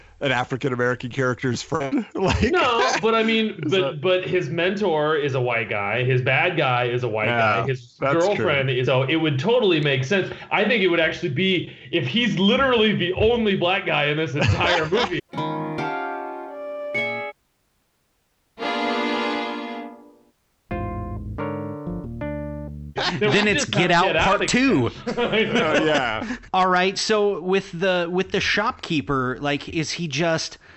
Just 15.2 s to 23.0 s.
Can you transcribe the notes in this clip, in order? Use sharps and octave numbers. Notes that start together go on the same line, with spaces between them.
E2 G#2 D#3 C#4 F4 B5
C#4 G4 D#5 F5 F#5 A5
D5
A#2 G#4 E5 C#7
A#3 B3 D4 F4 G#4
A1 E2 G#2 F4 C5
G#2 D3 A#4 C#5
G1 F3
D#1 A#2
D2 D4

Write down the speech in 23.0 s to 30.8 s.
Then it's Get Out Part Two. I know. Uh, yeah. All right. So with the with the shopkeeper, like, is he just